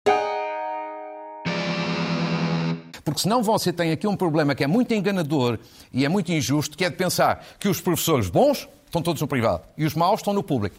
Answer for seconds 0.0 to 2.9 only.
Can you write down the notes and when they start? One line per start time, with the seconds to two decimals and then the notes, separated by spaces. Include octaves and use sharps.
0.06 D#4 G#4 F#5 G5
1.46 E2 F3 G#3 D5